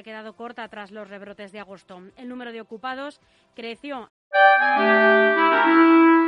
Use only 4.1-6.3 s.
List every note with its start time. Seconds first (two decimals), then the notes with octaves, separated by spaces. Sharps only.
4.33 D5 G5
4.59 C4 G#5
4.76 A3 D4 G4
5.36 E4
5.51 C#4 D4 F#4 G4 A#4
5.65 E4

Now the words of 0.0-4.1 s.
ha quedado corta tras los rebrotes de agosto. El número de ocupados creció